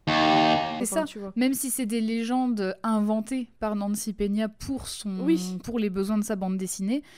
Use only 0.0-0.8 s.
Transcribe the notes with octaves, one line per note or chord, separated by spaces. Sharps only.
D#2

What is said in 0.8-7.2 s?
C'est ça. Tu vois. Même si c'est des légendes inventées par Nancy Peña pour, son, Oui. pour les besoins de sa bande dessinée,